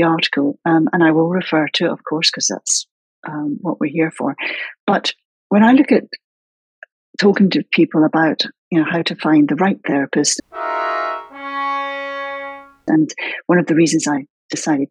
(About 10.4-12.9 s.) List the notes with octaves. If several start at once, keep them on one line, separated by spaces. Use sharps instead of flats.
D#4 F4 F#4 G#4 A#4 E5
C#4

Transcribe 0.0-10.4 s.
article, um, and I will refer to it, of course, because that's um, what we're here for. But when I look at talking to people about you know how to find the right therapist,